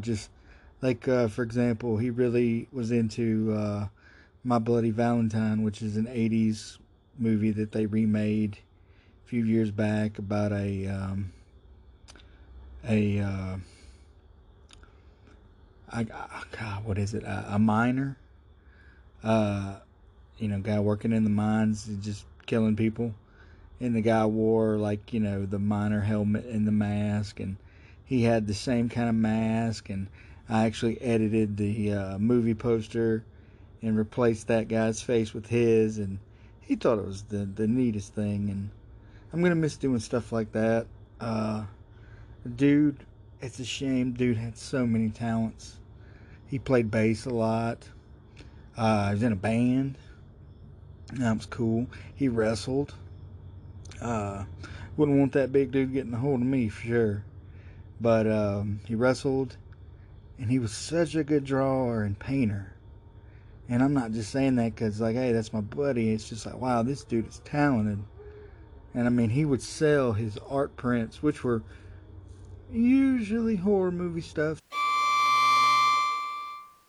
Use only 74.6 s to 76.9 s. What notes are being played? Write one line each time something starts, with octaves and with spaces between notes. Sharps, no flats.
C6 D6